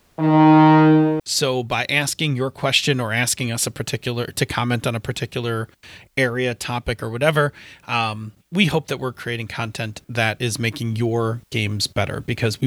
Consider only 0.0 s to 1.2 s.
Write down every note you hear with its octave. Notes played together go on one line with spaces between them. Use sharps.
D#3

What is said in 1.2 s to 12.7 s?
So by asking your question or asking us a particular to comment on a particular area, topic, or whatever, um, we hope that we're creating content that is making your games better because we